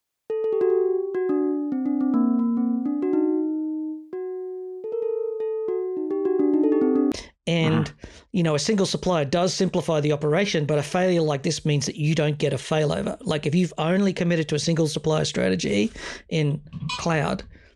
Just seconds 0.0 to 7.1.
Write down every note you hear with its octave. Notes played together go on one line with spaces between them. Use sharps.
A4
A4
G4
F#4
G4
F#4
D4
C4
D4
C4
A#3
A#3
C4
D4
F#4
D#4
F#4
A4
A#4
A4
A4
F#4
D#4
G4
F#4
D4
D#4
A4
G4
C4
D4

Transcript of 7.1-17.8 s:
and, you know, a single supplier does simplify the operation, but a failure like this means that you don't get a failover. Like if you've only committed to a single supplier strategy in cloud,